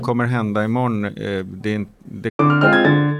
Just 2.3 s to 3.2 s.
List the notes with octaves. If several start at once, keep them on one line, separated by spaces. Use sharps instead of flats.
D3 D6
F6
G#3 C4 F4 F6
G#6
D3 A6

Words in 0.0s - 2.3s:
kommer hända imorgon, eh, det, det